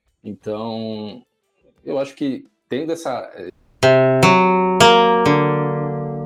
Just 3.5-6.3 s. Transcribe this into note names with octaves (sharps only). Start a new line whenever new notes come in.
C3
F#3
A#3
D3